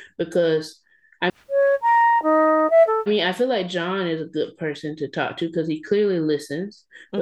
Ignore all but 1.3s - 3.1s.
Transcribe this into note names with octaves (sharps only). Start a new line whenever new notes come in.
C#5
A#5
D#4
E5
A4